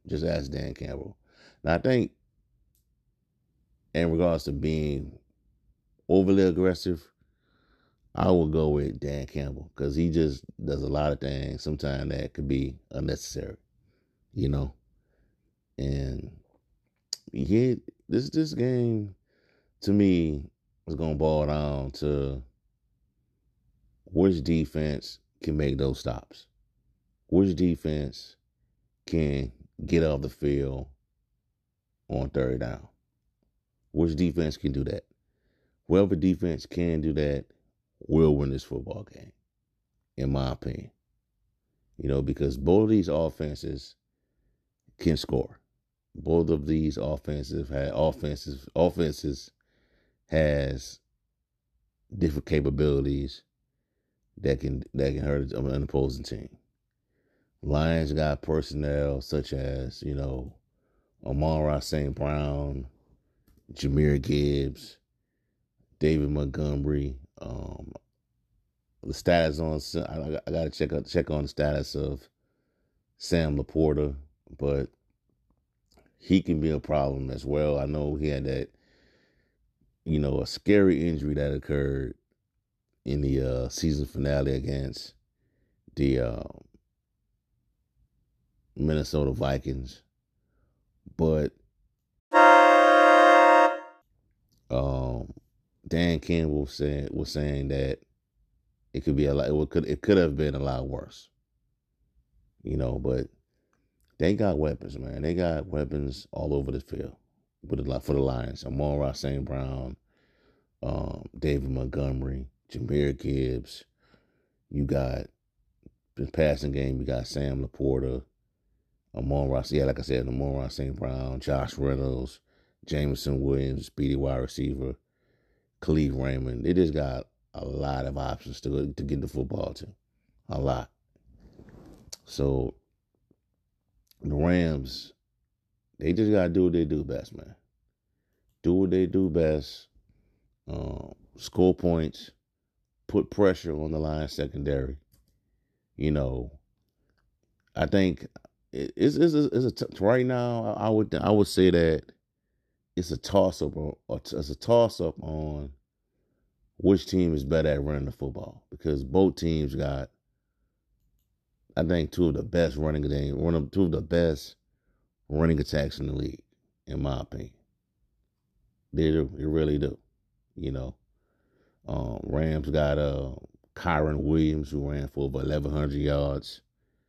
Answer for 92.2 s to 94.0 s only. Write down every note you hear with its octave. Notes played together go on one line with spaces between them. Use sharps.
D#4 F4 C5 C#5 A#5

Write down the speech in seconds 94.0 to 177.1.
um, Dan Campbell said was saying that it could be a lot. It could it could have been a lot worse, you know. But they got weapons, man. They got weapons all over the field for the for the Lions. Amon-Ra St. Brown, um, David Montgomery, Jahmyr Gibbs. You got the passing game. You got Sam LaPorta. Amon Ross, yeah, like I said, Amon-Ra St. Brown, Josh Reynolds, Jameson Williams, speedy wide receiver, Kalif Raymond. They just got a lot of options to to get the football to. A lot. So the Rams, they just gotta do what they do best, man. Do what they do best. Um, score points, put pressure on the line secondary. You know, I think it's it's a, it's a right now. I would I would say that it's a toss up or it's a toss up on which team is better at running the football because both teams got I think two of the best running game, one of two of the best running attacks in the league, in my opinion. They do, they really do. You know, um, Rams got uh, Kyren Williams who ran for over eleven hundred yards.